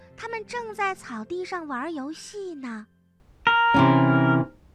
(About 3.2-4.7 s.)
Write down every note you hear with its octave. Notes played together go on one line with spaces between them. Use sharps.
A#4
C3 E3 C#4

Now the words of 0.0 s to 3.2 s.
他们正在草地上玩游戏呢，